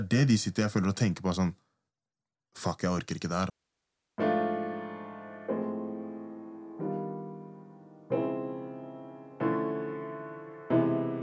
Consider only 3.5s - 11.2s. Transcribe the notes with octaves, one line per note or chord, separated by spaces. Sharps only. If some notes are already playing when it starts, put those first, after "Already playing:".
G#2 F3 A3 D4 F4
A2 F3 G#3 C4
D#3 G3 B3 D4 F4
C#3 F3 G#3 C4 E4
D3 F3 A3 C#4 E4
C3 E3 G#3 B3 E4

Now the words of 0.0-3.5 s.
er det de sitter jeg føler og tenker på sånn Fuck, jeg orker ikke det her,